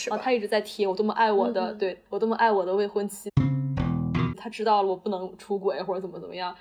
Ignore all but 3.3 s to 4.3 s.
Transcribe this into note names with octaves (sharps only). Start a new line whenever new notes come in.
C#3 C4
E1 E2
E2 B2 D#3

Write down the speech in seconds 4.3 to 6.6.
他知道了我不能。出轨或者怎么怎么样？